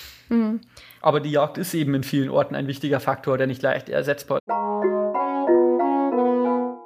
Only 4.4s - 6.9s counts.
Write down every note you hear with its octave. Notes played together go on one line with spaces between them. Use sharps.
G#3 B4 F5 A#5 C#6
F#4 B4 D#5
C#4 B4 F#5 B5
B3 F4 B4 D#5 A#5
C#4 B4 F5 A#5 C#6
B3 D#4 A#4 F5 B5
B4 F5 G#5 B5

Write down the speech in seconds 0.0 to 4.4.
Mhm. Aber die Jagd ist eben in vielen Orten ein wichtiger Faktor, der nicht leicht ersetzbar